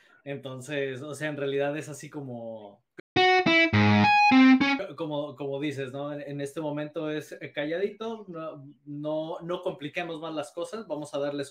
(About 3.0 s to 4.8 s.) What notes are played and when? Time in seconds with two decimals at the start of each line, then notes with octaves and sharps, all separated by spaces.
3.17 F#4
3.47 E4
3.73 G#2
4.04 G#5
4.32 C4
4.61 C#4